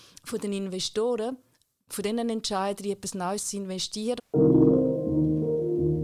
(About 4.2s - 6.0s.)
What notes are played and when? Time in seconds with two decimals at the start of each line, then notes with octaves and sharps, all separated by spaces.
4.34 C2 C3 D#3 A#4
4.42 F4
4.52 D#4
4.61 A#4
4.70 C5
5.06 D#2 D#3
5.42 A#4
5.59 F4
5.77 D#2 D#3 D#4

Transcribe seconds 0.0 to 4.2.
den Investoren, von denen Entscheidern, in etwas Neues zu investieren.